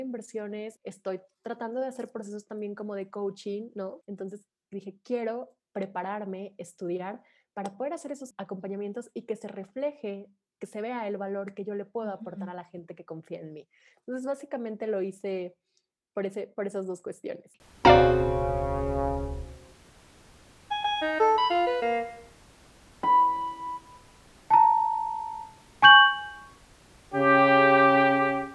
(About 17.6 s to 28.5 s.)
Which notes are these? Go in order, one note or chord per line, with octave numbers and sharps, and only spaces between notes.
D1 B1 C#3 C4 F#4 D5 F5 A#5
G#5
G#5
D#4
A4
B5
F4
B4
A#3
B5
A5 A#5
G#5 C#6 G6 F#7
C#3 G4